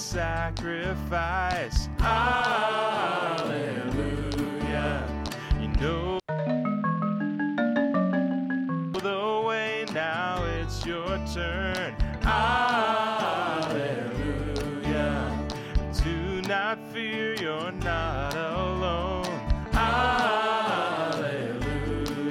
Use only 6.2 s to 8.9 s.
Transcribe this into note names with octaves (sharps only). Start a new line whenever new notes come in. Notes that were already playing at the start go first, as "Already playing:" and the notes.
D#3 D#5
D5
B3 D#5
G#3
E3
G#3
D4
D4
A#3 D5
C#4 D5
F#3 D#5
C4 D5
C4
C4
E3